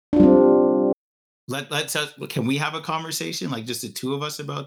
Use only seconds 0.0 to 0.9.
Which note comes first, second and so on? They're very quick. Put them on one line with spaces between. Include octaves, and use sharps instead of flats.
D4 F4 G3 C4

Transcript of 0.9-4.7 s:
let let's uh, can we have a conversation like just the two of us about